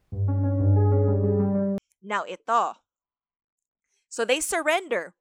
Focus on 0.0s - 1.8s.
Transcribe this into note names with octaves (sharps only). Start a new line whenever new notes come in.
G2
C#4
C#4
G2
G#4
C#4
G3
G3
G3
G3